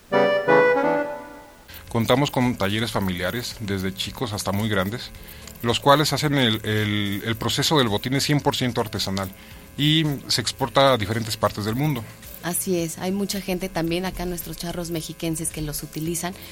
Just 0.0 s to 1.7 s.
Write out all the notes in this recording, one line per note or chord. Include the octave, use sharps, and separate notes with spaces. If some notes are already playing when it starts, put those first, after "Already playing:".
C#3 G3 B3 D5
C#3 E3 A3 B4
C#4
E3 B3 D4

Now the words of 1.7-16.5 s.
Contamos con talleres familiares, desde chicos hasta muy grandes, los cuales hacen el, el, el proceso del botín es 100% artesanal y se exporta a diferentes partes del mundo. Así es, hay mucha gente también acá, nuestros charros mexiquenses que los utilizan,